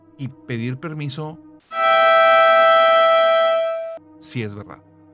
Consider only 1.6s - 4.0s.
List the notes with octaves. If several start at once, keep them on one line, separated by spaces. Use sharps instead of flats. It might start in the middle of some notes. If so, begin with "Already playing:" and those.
E5 G5